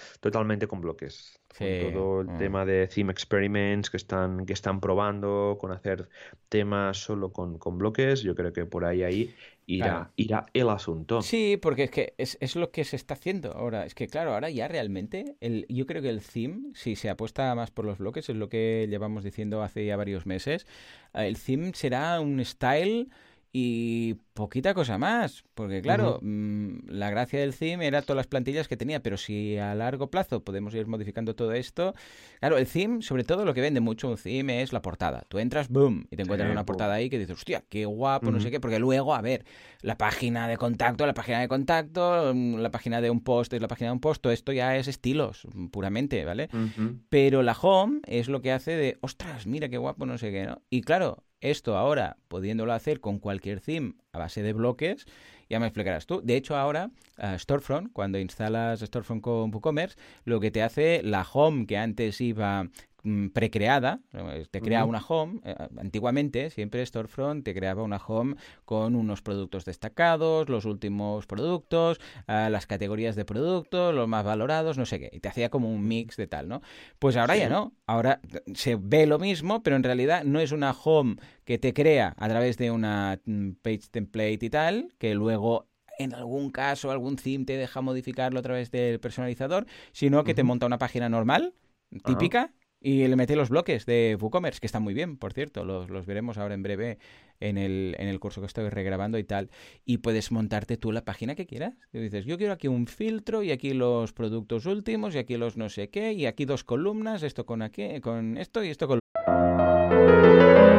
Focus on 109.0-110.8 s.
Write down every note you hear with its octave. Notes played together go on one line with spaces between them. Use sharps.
E5
F2 D#5 F5
F3 D#5 F5
F2 A4 B4
G#4 A#4
F2 A4 B4
B4 C#5
G#3 C5 D5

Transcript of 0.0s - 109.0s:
totalmente con bloques. Con todo el mm. tema de theme experiments que están, que están probando, con hacer temas solo con, con bloques. Yo creo que por ahí ahí irá, irá el asunto. Sí, porque es que es, es, lo que se está haciendo ahora. Es que, claro, ahora ya realmente, el, yo creo que el theme, si se apuesta más por los bloques, es lo que llevamos diciendo hace ya varios meses, el theme será un style y poquita cosa más, porque claro, mm, la gracia del theme era todas las plantillas que tenía, pero si a largo plazo podemos ir modificando todo esto, claro, el theme, sobre todo lo que vende mucho un theme es la portada. Tú entras, boom, y te encuentras una portada ahí que dices, hostia, qué guapo, no sé qué, porque luego, a ver, la página de contacto, la página de contacto, mm, la página de un post es la página de un post, todo esto ya es estilos, puramente, ¿vale? Pero la home es lo que hace de, ostras, mira qué guapo, no sé qué, ¿no? Y claro, esto ahora, pudiéndolo hacer con cualquier theme a base de bloques, ya me explicarás tú. De hecho, ahora, uh, Storefront, cuando instalas Storefront con WooCommerce, lo que te hace la home que antes iba precreada, te crea una home. Eh, antiguamente, siempre Storefront te creaba una home con unos productos destacados, los últimos productos, ah, las categorías de productos, los más valorados, no sé qué. Y te hacía como un mix de tal, ¿no? Pues ahora ya no. Ahora se ve lo mismo, pero en realidad no es una home que te crea a través de una mm, page template y tal, que luego en algún caso algún theme te deja modificarlo a través del personalizador, sino que te monta una página normal, típica, y le metí los bloques de WooCommerce, que están muy bien, por cierto, los, los veremos ahora en breve en el, en el curso que estoy regrabando y tal. Y puedes montarte tú la página que quieras. Y dices, yo quiero aquí un filtro y aquí los productos últimos y aquí los no sé qué y aquí dos columnas, esto con aquí, con esto y esto con